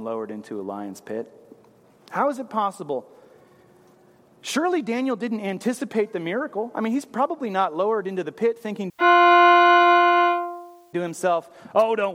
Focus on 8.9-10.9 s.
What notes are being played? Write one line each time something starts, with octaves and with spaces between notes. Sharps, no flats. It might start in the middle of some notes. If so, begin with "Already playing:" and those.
F4 F#6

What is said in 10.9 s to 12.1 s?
to himself, oh, don't